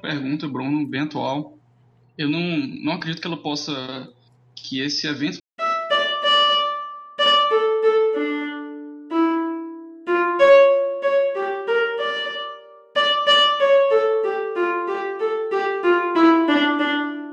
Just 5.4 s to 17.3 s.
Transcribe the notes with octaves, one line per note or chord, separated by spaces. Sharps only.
E5
D5
D5
D5
A4
A4
D4
E4
F4
C#5
C#5
G4
A#4
D5
D5
D5
C#5
A4
G4
F4
G4
A4
G4
F4
E4
D4
D4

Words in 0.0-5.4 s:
pergunta, Bruno, bem atual. Eu não, não acredito que ela possa que esse evento